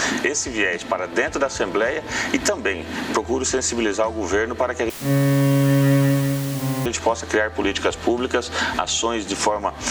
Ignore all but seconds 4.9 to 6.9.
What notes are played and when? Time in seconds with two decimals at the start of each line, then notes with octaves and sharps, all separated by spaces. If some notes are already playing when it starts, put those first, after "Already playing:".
5.02 C#3
6.54 C3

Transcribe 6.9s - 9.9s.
a gente possa criar políticas públicas, ações de forma